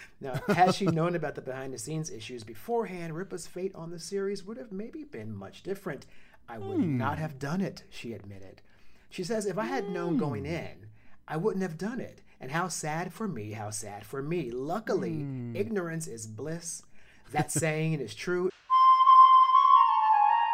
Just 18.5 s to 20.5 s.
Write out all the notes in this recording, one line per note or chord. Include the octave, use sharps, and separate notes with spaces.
C6
C#6
C6
C6
C#6
C6
A#5
A5
A5
G#5
A#5